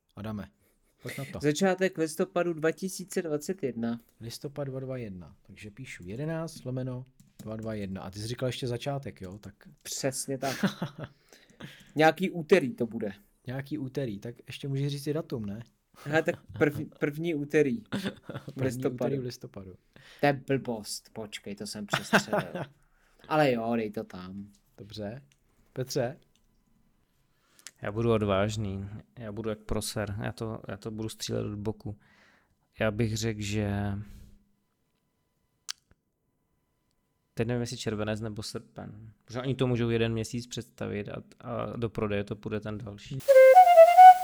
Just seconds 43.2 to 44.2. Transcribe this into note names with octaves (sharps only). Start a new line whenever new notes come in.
C#5
C5
F#5
F5
E5
F5
F#5